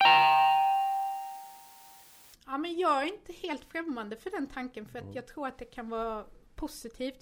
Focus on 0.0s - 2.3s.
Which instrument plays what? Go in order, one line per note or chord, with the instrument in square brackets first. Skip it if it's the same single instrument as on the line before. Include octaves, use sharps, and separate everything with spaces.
[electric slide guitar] G5 A#5